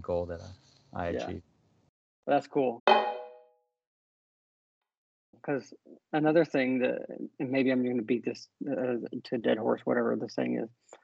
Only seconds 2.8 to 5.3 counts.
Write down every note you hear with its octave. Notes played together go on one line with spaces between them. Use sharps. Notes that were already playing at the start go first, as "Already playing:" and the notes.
B4 D#5 G#5